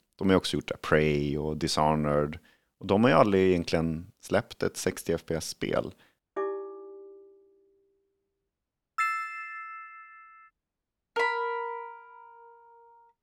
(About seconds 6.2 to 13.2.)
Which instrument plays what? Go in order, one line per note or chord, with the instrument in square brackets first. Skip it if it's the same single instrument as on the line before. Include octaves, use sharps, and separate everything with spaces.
[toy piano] D#4 E4 G4 D5 G#5 D6
[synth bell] E6 A6 C7 E7
[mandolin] A#4 B5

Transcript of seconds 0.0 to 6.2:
De har också gjort det Prey och Dishonored. Och de har ju aldrig egentligen släppt ett 60 FPS-spel